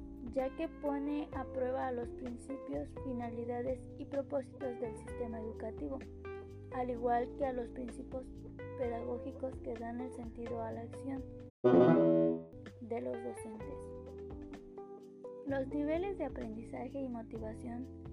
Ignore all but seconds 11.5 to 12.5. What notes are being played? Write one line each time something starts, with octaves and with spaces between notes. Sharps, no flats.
B2
F2
B2
E3
E2